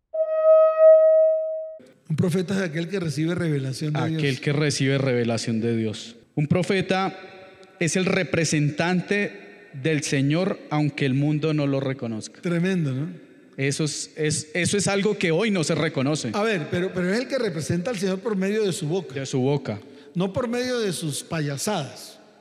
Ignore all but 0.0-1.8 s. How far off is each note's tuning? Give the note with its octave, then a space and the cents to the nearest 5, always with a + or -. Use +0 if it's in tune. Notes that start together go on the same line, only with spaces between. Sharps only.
D#5 +35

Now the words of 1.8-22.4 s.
Un profeta es aquel que recibe revelación de Dios. Aquel que recibe revelación de Dios. Un profeta es el representante del Señor aunque el mundo no lo reconozca. Tremendo, ¿no? Eso es, eso es algo que hoy no se reconoce. A ver, pero, pero es el que representa al Señor por medio de su boca. De su boca. No por medio de sus payasadas.